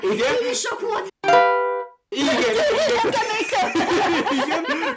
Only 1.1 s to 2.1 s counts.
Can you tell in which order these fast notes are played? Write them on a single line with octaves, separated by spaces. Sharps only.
G4 F5 B4